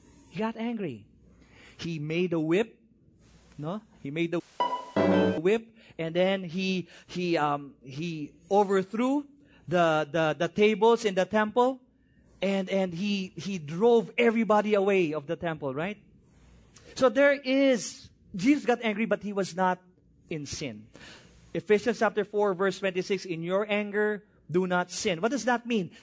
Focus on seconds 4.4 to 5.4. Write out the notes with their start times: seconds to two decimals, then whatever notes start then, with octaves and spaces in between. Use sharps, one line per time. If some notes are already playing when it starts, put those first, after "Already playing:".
4.60 B5
4.96 G2 E3 F#3 E4 E5
5.11 D#4 A4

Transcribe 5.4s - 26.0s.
whip, and then he he um he overthrew the the the tables in the temple, and and he he drove everybody away of the temple, right? So there is Jesus got angry, but he was not in sin. Ephesians chapter 4 verse 26, in your anger, do not sin. What does that mean?